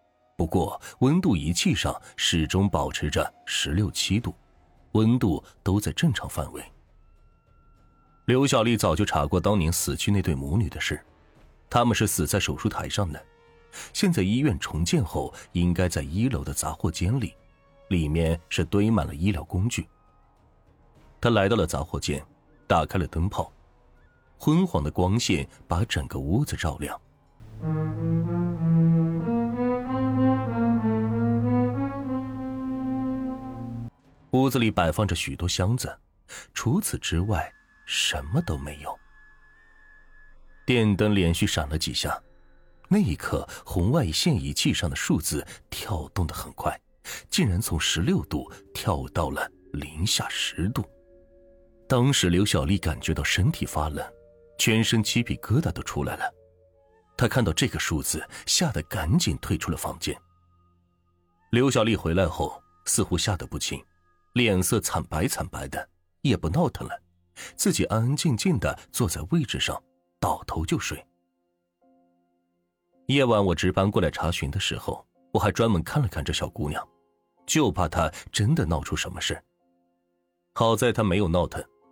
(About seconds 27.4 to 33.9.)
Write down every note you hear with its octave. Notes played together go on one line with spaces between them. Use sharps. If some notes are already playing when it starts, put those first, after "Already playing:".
Already playing: A2
D#3
E3
F3
E3
A#3
B3
A2 C4
C4
A#3
A3
A#3
B3
C#4
C4
A#2 C4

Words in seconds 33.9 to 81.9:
屋子里摆放着许多箱子，除此之外什么都没有。电灯连续闪了几下，那一刻，红外线仪器上的数字跳动的很快，竟然从十六度跳到了零下十度。当时刘小丽感觉到身体发冷，全身鸡皮疙瘩都出来了。她看到这个数字，吓得赶紧退出了房间。刘小丽回来后，似乎吓得不轻，脸色惨白惨白的，也不闹腾了，自己安安静静的坐在位置上。倒头就睡。夜晚我值班过来查询的时候，我还专门看了看这小姑娘，就怕她真的闹出什么事。好在她没有闹腾，